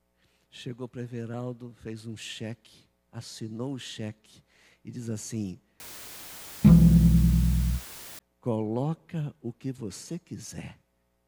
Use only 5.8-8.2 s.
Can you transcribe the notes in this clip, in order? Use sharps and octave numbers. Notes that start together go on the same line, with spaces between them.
B1 E3 F3 G#3